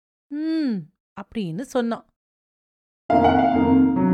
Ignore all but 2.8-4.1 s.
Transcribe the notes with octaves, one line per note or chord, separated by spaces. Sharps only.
F1 F2 D#3 A#3 F5
F#5
F5
F1 F2 D#3 A#3
C3 F#3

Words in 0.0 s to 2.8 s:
ம் அப்படின்னு சொன்னான்.